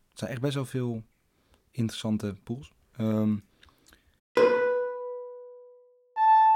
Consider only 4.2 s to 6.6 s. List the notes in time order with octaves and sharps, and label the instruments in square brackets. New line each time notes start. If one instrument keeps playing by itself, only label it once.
[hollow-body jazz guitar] B4
[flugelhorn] A5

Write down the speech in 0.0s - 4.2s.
Het zijn echt best wel veel interessante pools. Ehm,